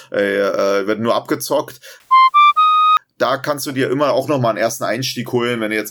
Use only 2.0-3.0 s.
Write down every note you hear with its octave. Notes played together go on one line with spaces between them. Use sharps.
C6
D6
D#6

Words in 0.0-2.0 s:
äh, äh, wird nur abgezockt